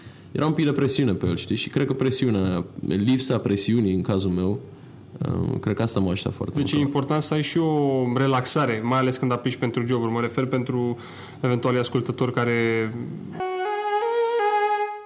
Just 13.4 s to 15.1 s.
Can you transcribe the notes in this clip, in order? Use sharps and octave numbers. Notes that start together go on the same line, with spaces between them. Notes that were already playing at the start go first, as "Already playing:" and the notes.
Already playing: F#4
G#4
A#4
G#4